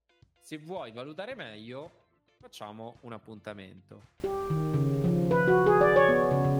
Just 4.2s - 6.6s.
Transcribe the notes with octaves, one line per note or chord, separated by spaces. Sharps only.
G4
D#3
C#3
F3
B4
F#4
G#4
D5
C#5
B3
C#3
C#3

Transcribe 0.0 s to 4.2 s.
Se vuoi valutare meglio, facciamo un appuntamento.